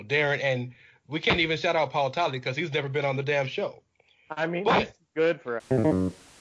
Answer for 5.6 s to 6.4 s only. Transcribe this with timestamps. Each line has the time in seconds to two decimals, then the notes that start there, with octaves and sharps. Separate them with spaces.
5.71 C3
5.78 A2
5.85 D#3
5.92 F#2